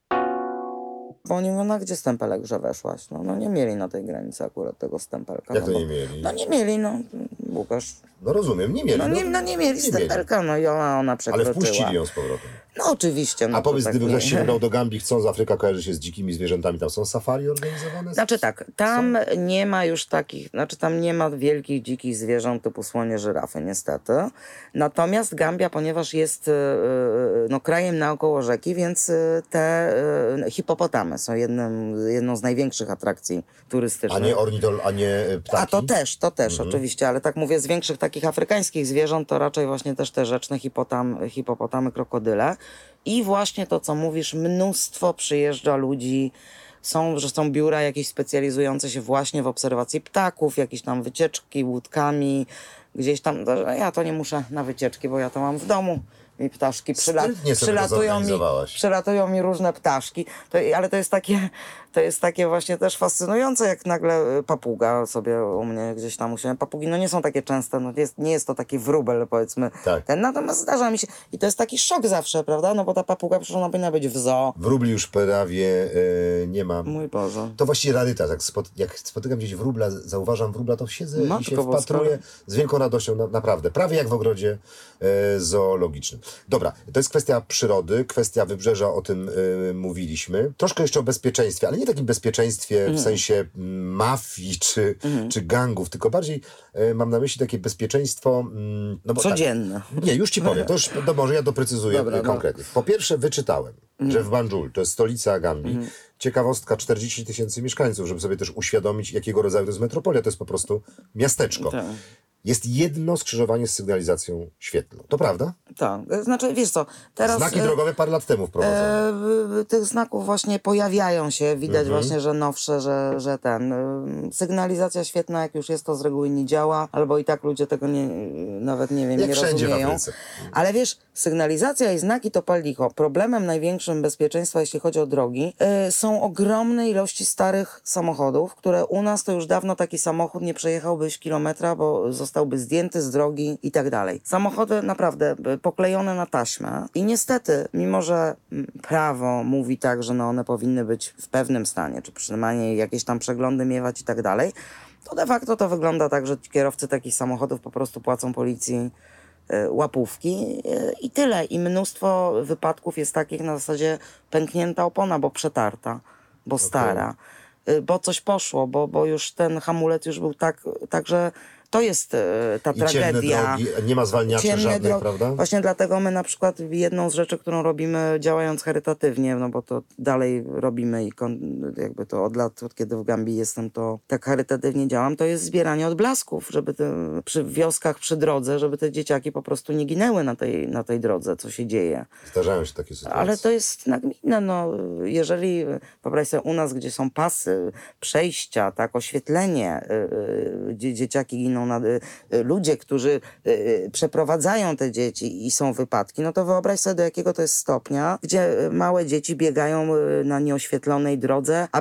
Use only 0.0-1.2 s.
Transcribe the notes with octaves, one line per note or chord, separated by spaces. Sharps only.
B3 C#4 F4 F#4